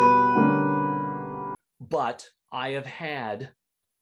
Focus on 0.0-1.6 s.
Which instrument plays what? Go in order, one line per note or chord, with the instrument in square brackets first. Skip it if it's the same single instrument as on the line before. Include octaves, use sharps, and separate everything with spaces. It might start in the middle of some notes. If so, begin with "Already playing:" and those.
Already playing: [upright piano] B2 G3 B3 G4 [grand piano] B4
[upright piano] D3 G3 A#3 C#4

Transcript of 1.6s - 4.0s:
but I have had